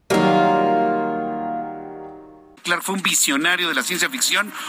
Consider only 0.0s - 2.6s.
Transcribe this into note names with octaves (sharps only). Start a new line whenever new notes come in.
D#3 F#3 G3 A#3 F4